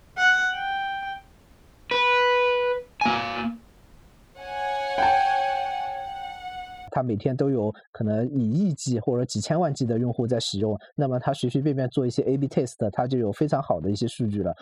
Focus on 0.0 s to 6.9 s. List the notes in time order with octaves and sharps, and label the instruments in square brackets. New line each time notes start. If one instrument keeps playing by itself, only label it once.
[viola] F#5
G5
[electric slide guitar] B4
A#3 G#5
[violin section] C#5 F#5 G#5
[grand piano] G5 A5
[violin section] F#5